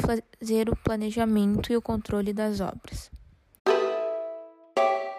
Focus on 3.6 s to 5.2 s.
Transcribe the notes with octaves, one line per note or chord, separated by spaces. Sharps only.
E4 G4 A4 B4 E5 D#6
G4 C#5 E5 D6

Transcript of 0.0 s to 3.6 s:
fazer o planejamento e o controle das obras?